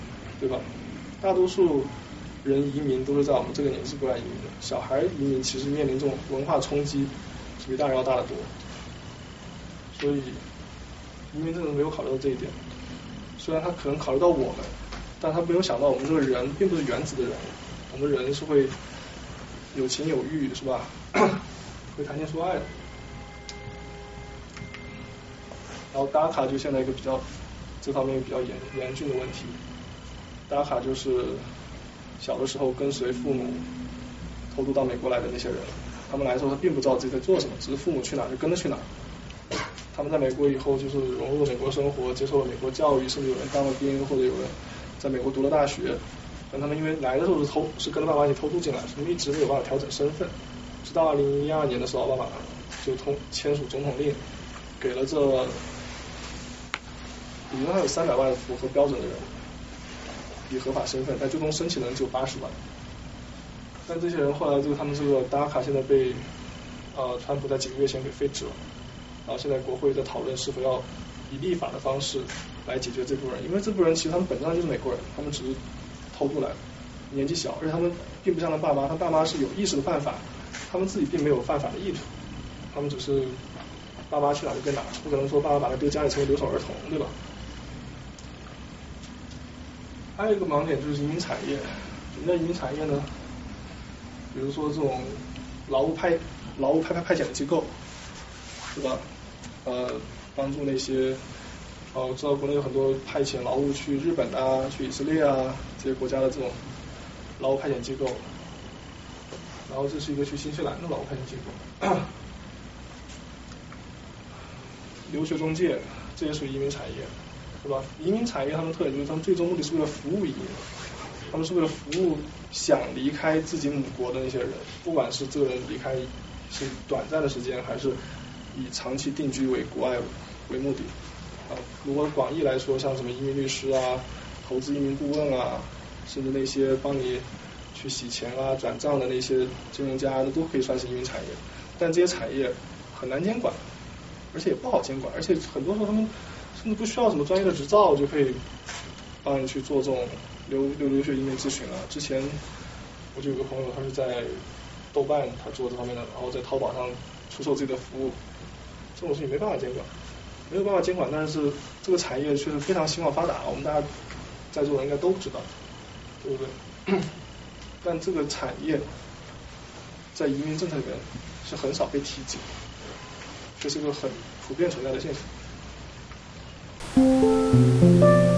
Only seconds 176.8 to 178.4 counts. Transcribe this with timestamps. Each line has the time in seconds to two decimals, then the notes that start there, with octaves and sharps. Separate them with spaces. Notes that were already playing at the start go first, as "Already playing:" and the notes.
176.97 C4
177.22 A4
177.53 B2
177.82 F3
178.02 D5